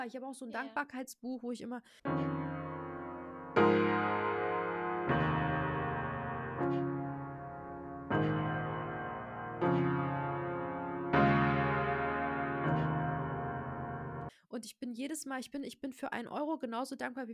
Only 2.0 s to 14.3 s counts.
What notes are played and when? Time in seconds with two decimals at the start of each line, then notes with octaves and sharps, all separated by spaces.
2.05 F2 D#3 C#4
3.56 G#2 F3 G#3 D#4 A#4
5.07 F1 D#2 D#3
6.58 C#3 F3 C#4 F4
8.10 A#1 G#2 D#3 A#3 D#4
9.61 F2 C#3 F3
11.13 D#2 C#3 G#3 F4
12.64 F1 D#2 D#3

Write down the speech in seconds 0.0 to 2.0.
Ich habe auch so ein Ja. Dankbarkeitsbuch, wo ich immer,